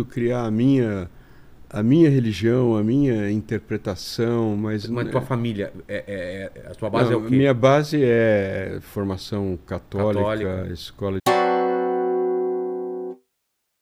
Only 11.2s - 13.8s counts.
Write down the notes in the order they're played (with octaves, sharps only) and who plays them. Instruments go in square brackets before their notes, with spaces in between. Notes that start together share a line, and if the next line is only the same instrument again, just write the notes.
[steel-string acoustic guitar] F#3 C4 D4 F#4 B4 A5